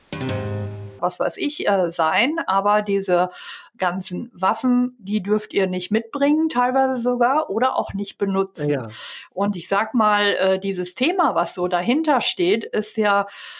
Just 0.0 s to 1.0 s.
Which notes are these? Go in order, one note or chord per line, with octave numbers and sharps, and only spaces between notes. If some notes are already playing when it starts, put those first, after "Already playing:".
G2
C3
G#2